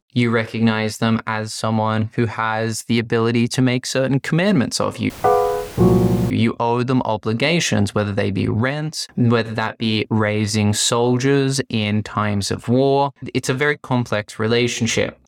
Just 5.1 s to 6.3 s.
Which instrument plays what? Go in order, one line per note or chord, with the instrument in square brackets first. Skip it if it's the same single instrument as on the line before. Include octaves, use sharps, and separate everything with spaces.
[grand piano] G#4 B4 F5 F#5 B5 D6
C2 A#2 F3 F#3 F#4